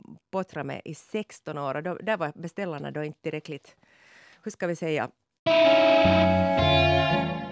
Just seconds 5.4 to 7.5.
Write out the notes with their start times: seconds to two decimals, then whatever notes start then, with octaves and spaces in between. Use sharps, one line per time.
5.47 D#4 E4 E5
5.65 C#4
6.04 F#2 F#3 A3
6.58 F2 D3 F4
7.11 E3 G3 A3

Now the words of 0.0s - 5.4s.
pottra med i 16 år och då, där var beställarna då inte tillräckligt, hur ska vi säga,